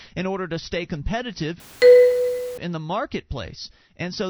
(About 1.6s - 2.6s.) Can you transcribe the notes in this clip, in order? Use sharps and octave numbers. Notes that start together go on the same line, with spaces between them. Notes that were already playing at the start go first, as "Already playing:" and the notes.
B4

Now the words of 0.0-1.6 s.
in order to stay competitive